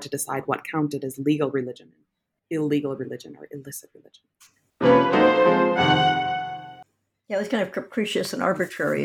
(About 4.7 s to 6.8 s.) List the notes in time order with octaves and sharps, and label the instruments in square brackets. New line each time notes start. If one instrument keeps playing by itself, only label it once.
[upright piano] C3 F3 A#3 C#4 [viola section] B4
[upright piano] F#3 A#3 D#4 F#4 A4 [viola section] C5
[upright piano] F3 G#3 C4
[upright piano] F2 C3 D#3 [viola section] F#5